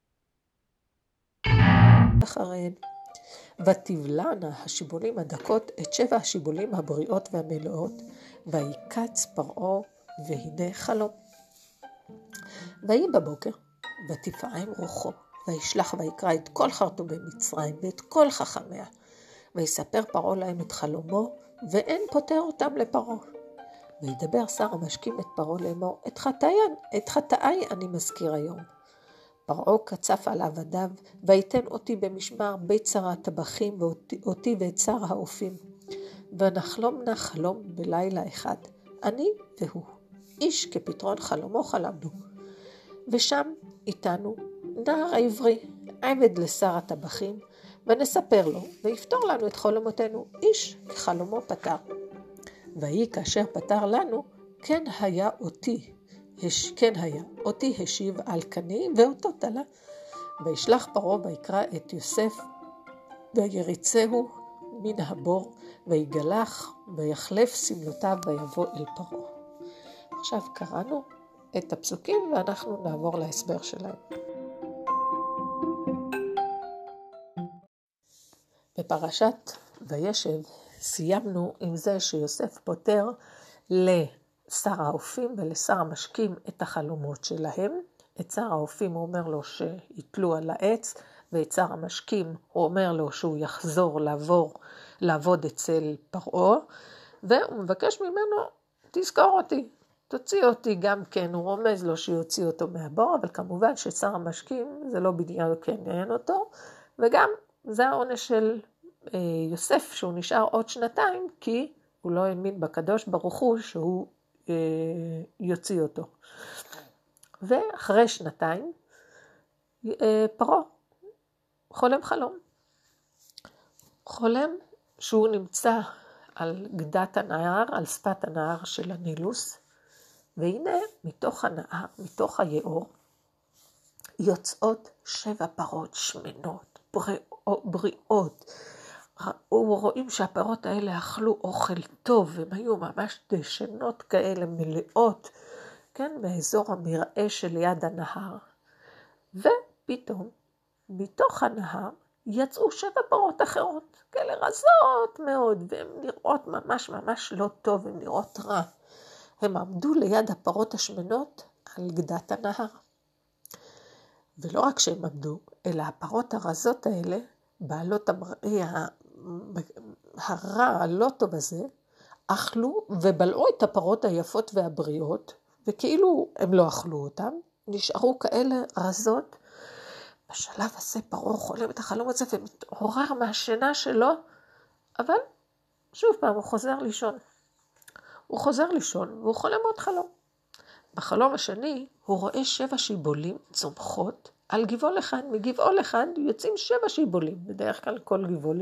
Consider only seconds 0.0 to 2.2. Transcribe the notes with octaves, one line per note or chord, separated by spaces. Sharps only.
A1 B2 A4
F2 G#2 B3
G#1 A#2
G3 A#3
A#1 A#2